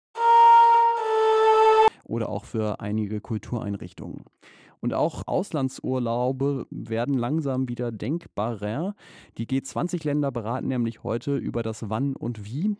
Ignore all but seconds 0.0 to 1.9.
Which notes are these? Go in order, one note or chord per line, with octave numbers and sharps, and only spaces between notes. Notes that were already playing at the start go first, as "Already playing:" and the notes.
A#4
A4